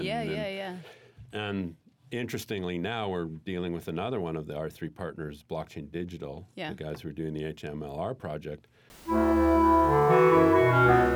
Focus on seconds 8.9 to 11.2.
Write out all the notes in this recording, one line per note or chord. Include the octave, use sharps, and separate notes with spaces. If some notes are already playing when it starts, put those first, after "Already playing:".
D2 E4
D2
D2
D3
E3 F#4
F#2 E4
B2 F#4
C#4
C#2
B3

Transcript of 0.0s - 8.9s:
Yeah, and, yeah, yeah. and interestingly, now we're dealing with another one of the R3 partners, Blockchain Digital, Yeah. the guys who are doing the HMLR project,